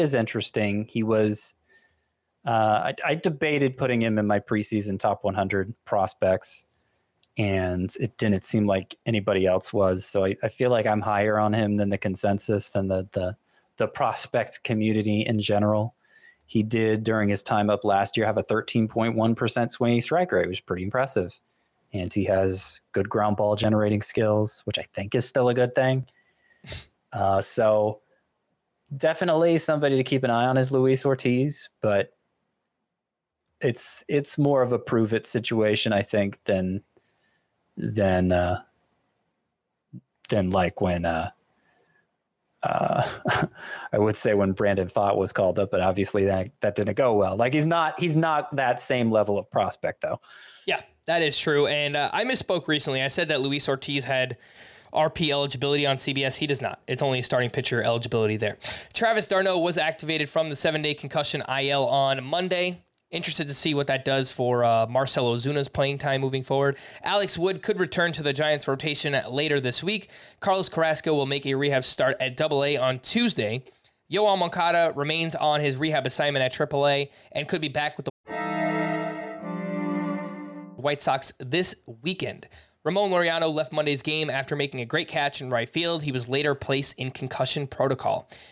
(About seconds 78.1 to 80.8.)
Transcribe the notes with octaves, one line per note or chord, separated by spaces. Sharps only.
E3 G3 D#4 A4 E5 F5
F3 G3 D4